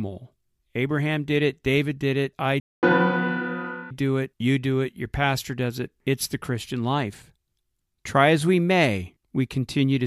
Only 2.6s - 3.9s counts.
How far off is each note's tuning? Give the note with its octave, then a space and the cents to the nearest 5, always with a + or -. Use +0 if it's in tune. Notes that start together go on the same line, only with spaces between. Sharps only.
F3 +35 B3 +15 B4 +0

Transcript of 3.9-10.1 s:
do it, you do it, your pastor does it. It's the Christian life. Try as we may, we continue to